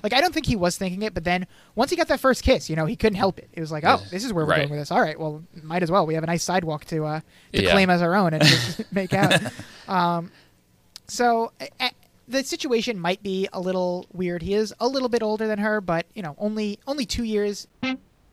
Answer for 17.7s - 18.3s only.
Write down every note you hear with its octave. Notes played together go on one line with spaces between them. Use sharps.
C4